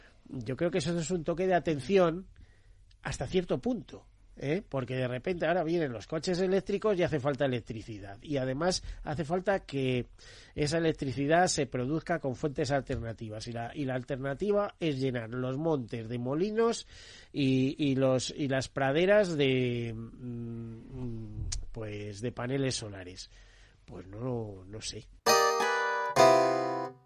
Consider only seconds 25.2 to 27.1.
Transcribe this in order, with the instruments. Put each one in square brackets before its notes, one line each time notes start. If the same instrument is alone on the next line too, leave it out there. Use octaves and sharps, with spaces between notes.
[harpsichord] A#3 G4 D#5 [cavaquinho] D5 D#6
[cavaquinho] B4 D5 G#5
[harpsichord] C3 B3 [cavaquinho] E4 F4